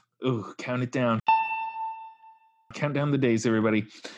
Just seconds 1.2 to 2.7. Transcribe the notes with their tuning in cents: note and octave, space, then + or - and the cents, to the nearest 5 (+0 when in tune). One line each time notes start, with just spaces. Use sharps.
A5 +25